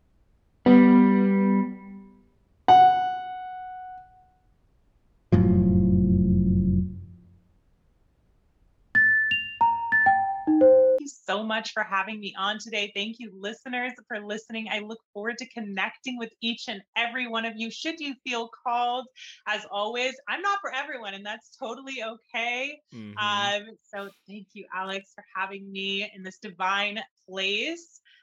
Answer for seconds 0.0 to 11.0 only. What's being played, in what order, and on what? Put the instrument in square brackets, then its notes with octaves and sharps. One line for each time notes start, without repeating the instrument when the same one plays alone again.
[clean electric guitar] G3 [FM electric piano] B3
[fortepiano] F#5
[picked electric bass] F1 F#2 A2 F3
[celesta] A6
F7
A#5
A6
G5
D#4
C5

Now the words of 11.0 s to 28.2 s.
you so much for having me on today. Thank you, listeners, for listening. I look forward to connecting with each and every one of you. Should you feel called, as always, I'm not for everyone, and that's totally okay. Mm-hmm. Um, so thank you, Alex, for having me in this divine place.